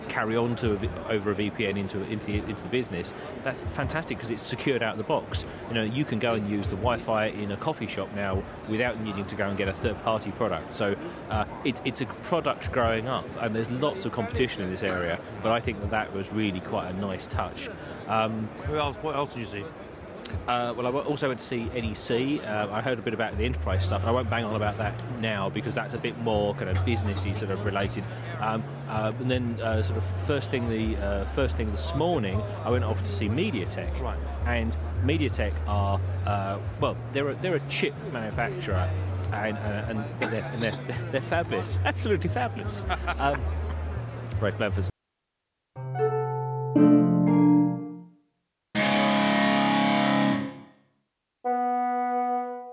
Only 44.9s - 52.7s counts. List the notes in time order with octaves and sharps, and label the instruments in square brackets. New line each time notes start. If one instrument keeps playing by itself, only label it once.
[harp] C3
A4 F#5
[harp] F3 G#3 A3 [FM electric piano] D4
[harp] A#3 G#5 C7
[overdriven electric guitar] G#2 C#3
[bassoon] B3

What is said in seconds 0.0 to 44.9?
carry on to a, over a VPN into into the, into the business. That's fantastic because it's secured out of the box. You know you can go and use the Wi-Fi in a coffee shop now without needing to go and get a third party product. So uh, it, it's a product growing up and there's lots of competition in this area but I think that that was really quite a nice touch um, Who else? What else did you see? Uh, well, I also went to see NEC. Uh, I heard a bit about the enterprise stuff, and I won't bang on about that now because that's a bit more kind of businessy sort of related. Um, uh, and then, uh, sort of first thing the uh, first thing this morning, I went off to see MediaTek. Right. And MediaTek are uh, well, they're a, they're a chip manufacturer, and and, and, they're, and they're, they're fabulous, absolutely fabulous. Um, Rafe Blandford's